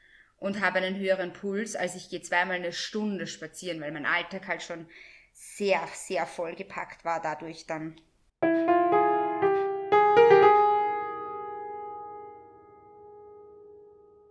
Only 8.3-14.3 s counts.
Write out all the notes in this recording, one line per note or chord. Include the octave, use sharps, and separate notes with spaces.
E4
F4
G#4
G4
G#4
A#4
G4
G#4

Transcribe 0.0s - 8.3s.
und habe einen höheren Puls, als ich gehe zweimal eine Stunde spazieren, weil mein Alltag halt schon sehr, sehr vollgepackt war dadurch dann.